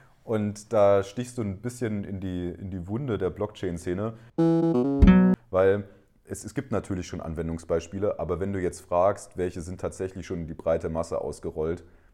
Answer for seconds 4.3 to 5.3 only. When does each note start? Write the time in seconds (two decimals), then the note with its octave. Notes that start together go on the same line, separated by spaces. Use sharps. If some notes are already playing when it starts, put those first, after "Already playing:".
4.39 E3
4.62 E3
4.74 B2
4.84 C#3
5.02 G#3
5.07 B2 F#3